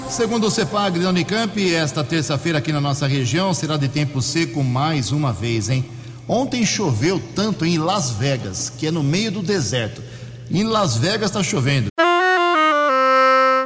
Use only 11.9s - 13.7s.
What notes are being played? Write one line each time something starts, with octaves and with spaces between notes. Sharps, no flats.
E4
F4
F#4
F4
D#4
D4
C4